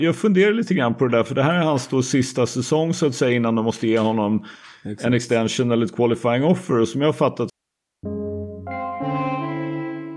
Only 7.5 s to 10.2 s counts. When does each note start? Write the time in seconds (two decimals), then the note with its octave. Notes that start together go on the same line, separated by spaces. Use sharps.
8.03 F#2 G#3
8.67 C4 F5 C7
9.00 D3 C4 C#4
9.39 E4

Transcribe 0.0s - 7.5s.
jag funderar lite grann på det där. För det här är hans då sista säsong så att säga innan de måste ge honom en extension eller ett qualifying offer. Och som jag har fattat